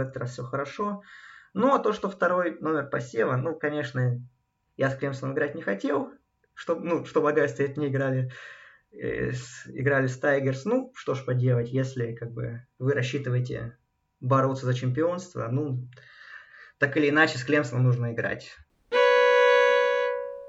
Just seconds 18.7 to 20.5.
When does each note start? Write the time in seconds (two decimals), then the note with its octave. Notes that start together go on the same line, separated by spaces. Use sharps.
18.92 B4 C#5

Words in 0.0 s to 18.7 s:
этот раз все хорошо. Ну, а то, что второй номер посева, ну, конечно, я с Клемсоном играть не хотел, чтобы, ну, чтобы Агай Стейт не играли Э, играли с Тайгерс. Ну, что ж поделать, если как бы вы рассчитываете бороться за чемпионство, ну, так или иначе с Клемсоном нужно играть.